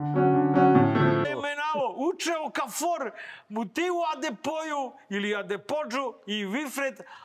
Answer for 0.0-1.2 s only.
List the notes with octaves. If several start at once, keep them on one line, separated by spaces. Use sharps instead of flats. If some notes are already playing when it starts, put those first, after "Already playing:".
Already playing: D3
F#3 C#4 F#4
D3
F#3 C#4 F#4
A2
F3 A3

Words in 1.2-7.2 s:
Emenalo, Učeo Kafor, Mutiu Adepoju ili Adepodžu i Wilfred